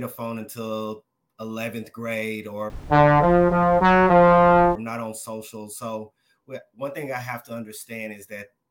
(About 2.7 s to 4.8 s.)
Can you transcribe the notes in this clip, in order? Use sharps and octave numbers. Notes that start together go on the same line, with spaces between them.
D3
F3
F3
F#3
F3